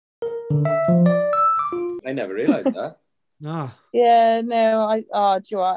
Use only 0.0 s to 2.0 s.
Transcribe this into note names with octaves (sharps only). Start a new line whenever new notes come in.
A#4
D3
E5
F3
D5
E6
D6
F4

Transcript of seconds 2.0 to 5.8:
I, I never realised that. Ah. Yeah, no, I oh, do you know what?